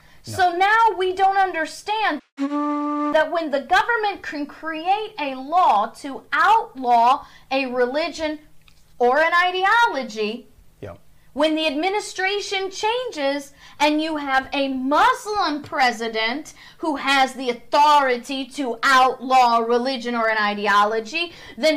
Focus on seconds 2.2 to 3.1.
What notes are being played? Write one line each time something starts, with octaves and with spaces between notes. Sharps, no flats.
C#4
D4